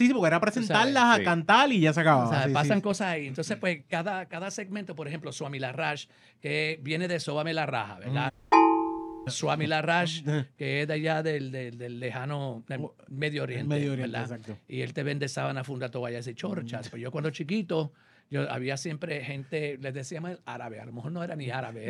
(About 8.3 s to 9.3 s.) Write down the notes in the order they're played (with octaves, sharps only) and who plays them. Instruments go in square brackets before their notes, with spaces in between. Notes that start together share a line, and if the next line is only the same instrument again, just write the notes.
[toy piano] E4 F#4 A4 G#5 A5 C6